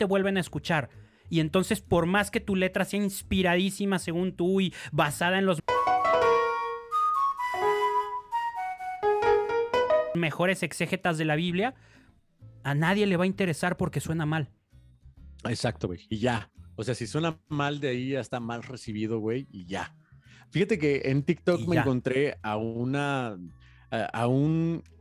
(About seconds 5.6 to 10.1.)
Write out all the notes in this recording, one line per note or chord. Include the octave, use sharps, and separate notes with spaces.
B4
C#6
F#5
C#6
E5
B4
A#4 C#6
D#6
C#6
B5
F#4
G#4
A#5
F#5
F#5
G#4 G#5
A#4
G#4
A#4
B4
D#5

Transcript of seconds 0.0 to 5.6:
vuelven a escuchar. Y entonces, por más que tu letra sea inspiradísima según tú y basada en los